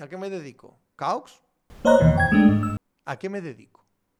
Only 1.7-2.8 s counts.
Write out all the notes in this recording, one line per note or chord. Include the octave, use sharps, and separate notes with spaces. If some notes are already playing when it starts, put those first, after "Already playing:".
A#3 C5 C#5 D#5 A#5 F#6
D#2 B2 D#3 E3
F2 G5 G#6
G#3 A3 D4
G#2
E6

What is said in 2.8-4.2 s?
¿A qué me dedico?